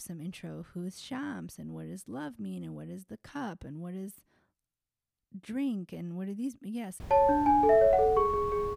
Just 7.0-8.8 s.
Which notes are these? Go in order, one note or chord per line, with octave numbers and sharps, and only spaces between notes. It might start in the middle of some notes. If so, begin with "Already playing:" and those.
C#5 A5
D4
D4 G#5
A4
E5
C#5
F#5
A4
G#4 C#6
G#4
G#4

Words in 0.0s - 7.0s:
some intro who is Shams and what does love mean and what is the cup and what is drink and what are these? Yes,